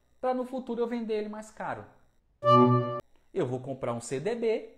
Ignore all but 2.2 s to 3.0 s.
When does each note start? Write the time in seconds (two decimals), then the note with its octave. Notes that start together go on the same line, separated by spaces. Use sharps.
2.45 B2 D5